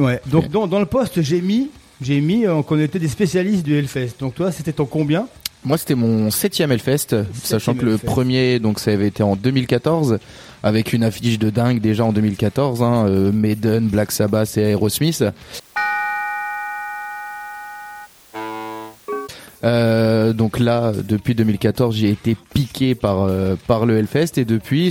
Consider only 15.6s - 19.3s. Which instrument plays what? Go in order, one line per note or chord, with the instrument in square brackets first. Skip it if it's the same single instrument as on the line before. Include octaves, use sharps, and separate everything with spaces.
[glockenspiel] G#5 D#6 F#6 A#6 D7
[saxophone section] A2
[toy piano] C#4 G#4